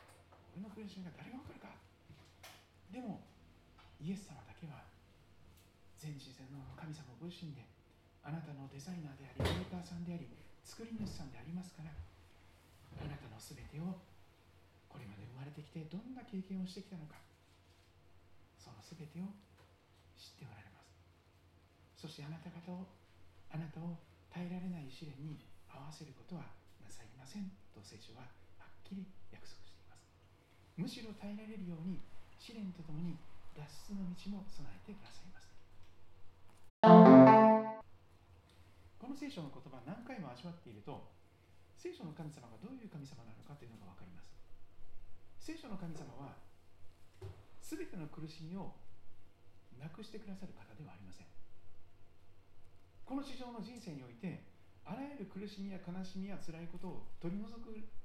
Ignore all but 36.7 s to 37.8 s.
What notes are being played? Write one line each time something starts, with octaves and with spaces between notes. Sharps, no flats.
F3 A3
C3
A3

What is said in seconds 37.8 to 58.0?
この聖書の言葉何回も味わっていると聖書の神様がどういう神様なのかというのが分かります。聖書の神様は全ての苦しみをなくしてくださる方ではありません。この地上の人生においてあらゆる苦しみや悲しみや辛いことを取り除く